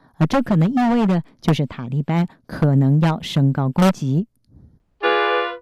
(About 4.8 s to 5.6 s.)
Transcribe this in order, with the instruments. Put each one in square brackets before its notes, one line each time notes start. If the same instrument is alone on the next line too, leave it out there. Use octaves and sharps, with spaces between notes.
[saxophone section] F4 B4 [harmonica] G#4 [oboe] D5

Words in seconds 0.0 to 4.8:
而这可能意味的就是塔利班可能要升高攻击。